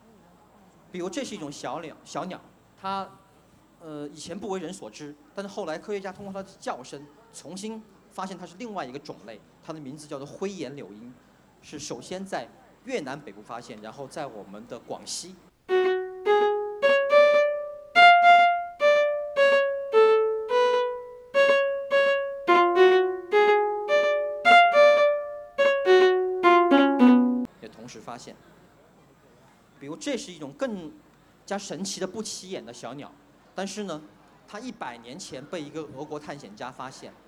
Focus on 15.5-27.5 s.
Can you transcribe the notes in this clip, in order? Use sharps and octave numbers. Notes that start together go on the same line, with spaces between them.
F#4
G#4
C#5
D5
F5
F5
D5
C#5
A4
B4
C#5
C#5
F4
F#4
G#4
D5
F5
D5
C#5
F#4
F4
C#4
B3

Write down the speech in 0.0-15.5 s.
比如这是一种小鸟，小鸟，它，呃，以前不为人所知，但是后来科学家通过它的叫声，重新发现它是另外一个种类，它的名字叫做灰岩柳莺，是首先在越南北部发现，然后在我们的广西